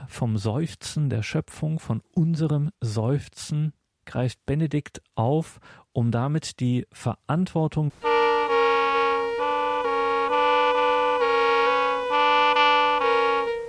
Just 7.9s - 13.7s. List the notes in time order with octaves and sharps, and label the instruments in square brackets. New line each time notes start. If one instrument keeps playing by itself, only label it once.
[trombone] D4 [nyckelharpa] A#4
[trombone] C#4 [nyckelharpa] A#4
[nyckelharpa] A#4
[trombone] D4 [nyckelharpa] B4
[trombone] C#4 [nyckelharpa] A#4
[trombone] D4 [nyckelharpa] B4
[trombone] D4
[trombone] C#4 [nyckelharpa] A#4
[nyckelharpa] B4
[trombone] D4
D4
[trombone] C#4 [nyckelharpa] A#4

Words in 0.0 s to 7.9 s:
vom Seufzen der Schöpfung, von unserem Seufzen, greift Benedikt auf, um damit die Verantwortung